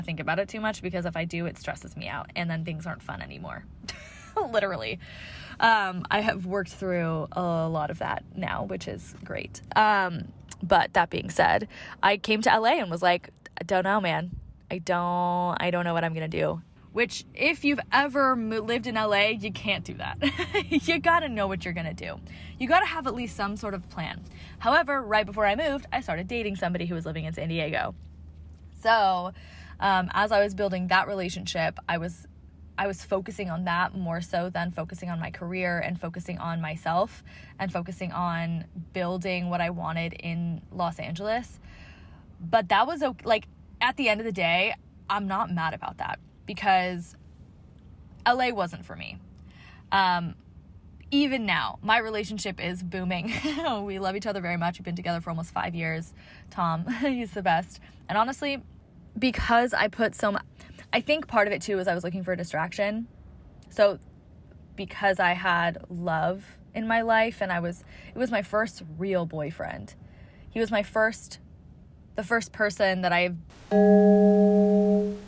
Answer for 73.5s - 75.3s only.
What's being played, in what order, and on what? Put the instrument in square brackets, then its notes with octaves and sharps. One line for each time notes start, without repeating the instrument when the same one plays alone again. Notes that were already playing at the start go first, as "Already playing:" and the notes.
[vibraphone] G3 G#4 D#5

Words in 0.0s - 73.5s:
think about it too much because if I do, it stresses me out and then things aren't fun anymore. Literally. Um, I have worked through a lot of that now, which is great. Um, but that being said, I came to LA and was like, I don't know, man. I don't, I don't know what I'm gonna do which if you've ever lived in LA, you can't do that. you gotta know what you're gonna do. You gotta have at least some sort of plan. However, right before I moved, I started dating somebody who was living in San Diego. So, um, as I was building that relationship, I was I was focusing on that more so than focusing on my career and focusing on myself and focusing on building what I wanted in Los Angeles. But that was like at the end of the day, I'm not mad about that because LA wasn't for me. Um, even now, my relationship is booming. we love each other very much. We've been together for almost five years. Tom, he's the best. And honestly, because I put so much, I think part of it too was I was looking for a distraction. So because I had love in my life and I was, it was my first real boyfriend. He was my first, the first person that I've